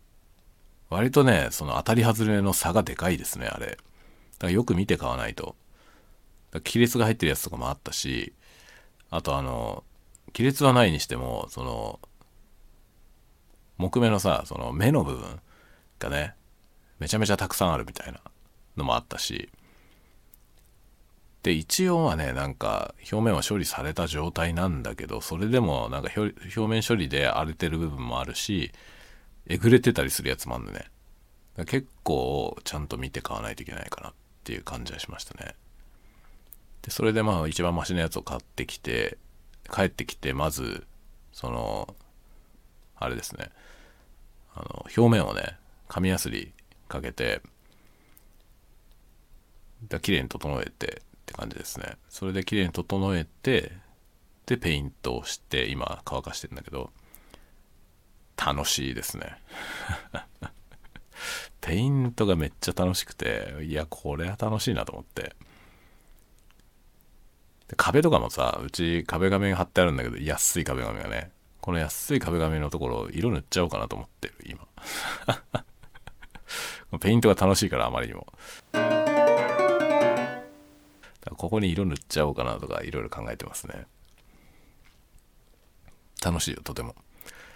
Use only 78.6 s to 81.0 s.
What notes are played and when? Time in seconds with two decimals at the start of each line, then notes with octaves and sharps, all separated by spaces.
78.74 A#2 G#3 D#4
78.90 D#4
79.07 D4
79.17 B3
79.27 A#4
79.37 B2 G#3 B4
79.48 D5
79.59 F#4
79.68 F4
79.80 D#4
79.90 D4
80.01 B2 G#3 F4
80.17 B3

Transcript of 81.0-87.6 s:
ここに色塗っちゃおうかなとかいろいろ考えてますね。楽しいよとても。